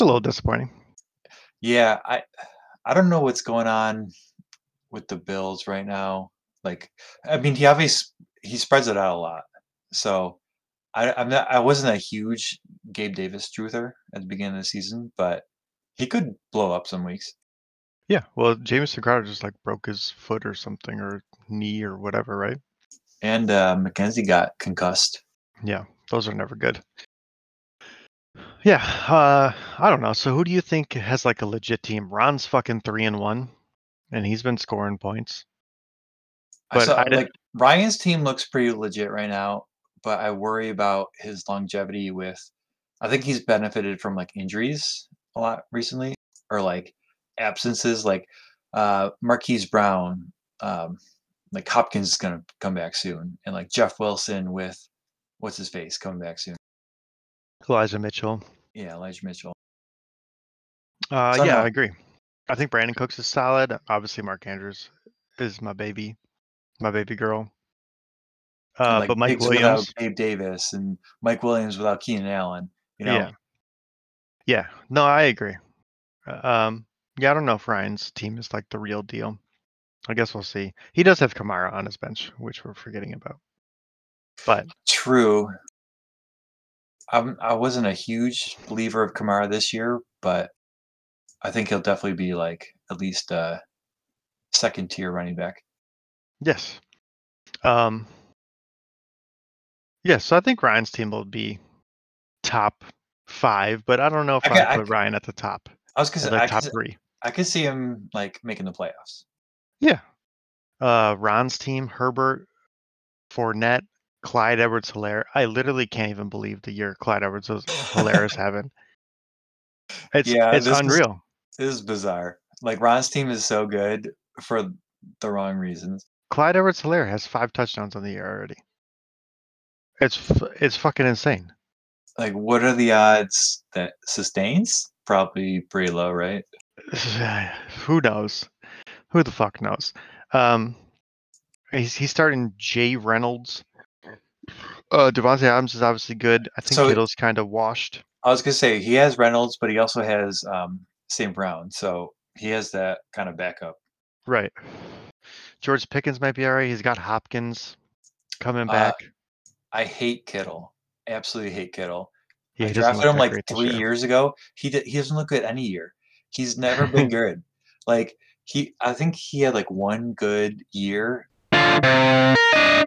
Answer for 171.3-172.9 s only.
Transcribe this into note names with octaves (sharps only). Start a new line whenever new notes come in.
D3 F4
C3
A#4
D4 D#5